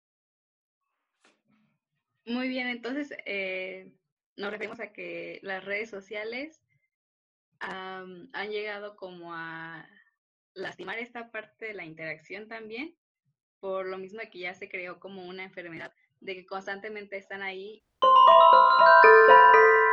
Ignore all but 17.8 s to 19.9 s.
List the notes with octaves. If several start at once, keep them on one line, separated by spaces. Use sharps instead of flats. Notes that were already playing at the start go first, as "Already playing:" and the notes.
C5 C6
B5
E5 B5 D6
E6
C5 F6
F6
E5 B5
G6
A4 A6
C5 F5 B5
A4 B6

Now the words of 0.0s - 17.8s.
Muy bien, entonces eh, nos referimos a que las redes sociales han llegado como a lastimar esta parte de la interacción también, por lo mismo que ya se creó como una enfermedad, de que constantemente están ahí